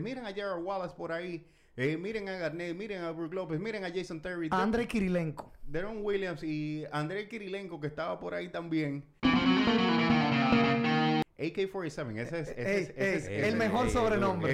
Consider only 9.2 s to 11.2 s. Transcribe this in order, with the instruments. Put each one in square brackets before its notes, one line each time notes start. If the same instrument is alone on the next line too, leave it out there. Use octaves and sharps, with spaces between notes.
[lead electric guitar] E3 [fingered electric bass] C4
[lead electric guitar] F3 [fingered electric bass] B3
[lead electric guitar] F#3 [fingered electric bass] C4
[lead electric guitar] G#3
[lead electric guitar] A3 [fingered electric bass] A#3
[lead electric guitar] F#3
E3
E3
[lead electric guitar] D#3 [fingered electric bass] A#3
[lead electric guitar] D3
C#3
C3
[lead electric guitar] C#3 [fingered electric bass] A#3
[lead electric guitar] C#3
D#3